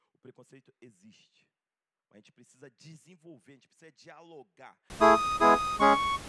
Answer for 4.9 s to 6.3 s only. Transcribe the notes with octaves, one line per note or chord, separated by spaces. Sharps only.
A3 E4 G#4 D#6
G#3 B3 E4 G#4 D#6
G#3 C#4 G#4 C#6